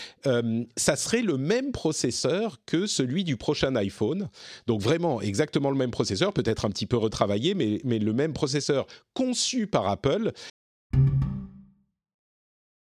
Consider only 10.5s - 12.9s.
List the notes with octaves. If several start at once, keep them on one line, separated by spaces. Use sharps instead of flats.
C3
C3
G3